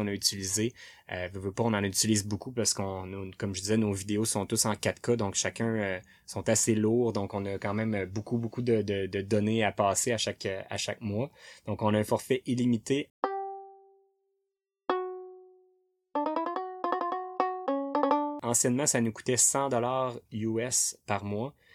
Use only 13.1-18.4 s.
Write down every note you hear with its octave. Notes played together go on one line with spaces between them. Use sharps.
G4
F#4
D4
D#4
E4
F4
F#4
F4
F#4
F4
F#4
F#4
C#4
D4
C#4
D4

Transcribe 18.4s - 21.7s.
Anciennement, ça nous coûtait 100 dollars US par mois.